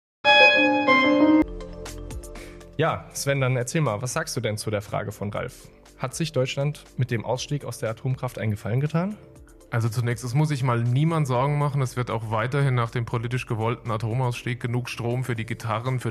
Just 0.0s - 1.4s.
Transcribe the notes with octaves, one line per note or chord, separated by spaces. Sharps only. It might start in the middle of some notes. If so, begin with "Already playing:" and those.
D5 G#5
C5
D4
C4 C6
D4
D#4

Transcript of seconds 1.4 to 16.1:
Ja, Sven, dann erzähl mal, was sagst du denn zu der Frage von Ralf? Hat sich Deutschland mit dem Ausstieg aus der Atomkraft einen Gefallen getan? Also zunächst, es muss sich mal niemand Sorgen machen. Es wird auch weiterhin nach dem politisch gewollten Atomausstieg genug Strom für die Gitarren, für